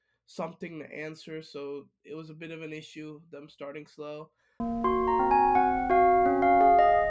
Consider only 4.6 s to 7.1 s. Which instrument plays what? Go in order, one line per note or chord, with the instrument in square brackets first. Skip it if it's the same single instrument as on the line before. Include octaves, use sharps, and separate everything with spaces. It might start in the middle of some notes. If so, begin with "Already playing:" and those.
Already playing: [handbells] A#3
F#4 C6
A#5
C4
G#5
C4 F#5
F#4 F5
C#4
F5
G#4 F5
D#5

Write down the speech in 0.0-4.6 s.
something to answer, so it was a bit of an issue them starting slow.